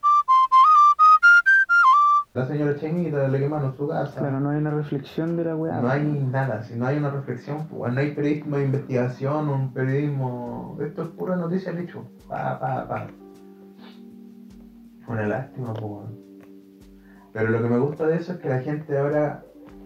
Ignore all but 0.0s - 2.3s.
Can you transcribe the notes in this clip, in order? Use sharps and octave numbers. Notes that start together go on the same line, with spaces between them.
D6
C6
C6
D#6
D6
D#6
F6
G6
F6
C6
D6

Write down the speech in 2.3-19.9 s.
La señora Chenita le quemaron su casa. Claro, no hay una reflexión de la weá. No hay nada, si no hay una reflexión, pues, no hay periodismo de investigación, un periodismo. Esto es pura noticia al hecho. Pa, pa, pa. Una lástima, pues. Pero lo que me gusta de eso es que la gente ahora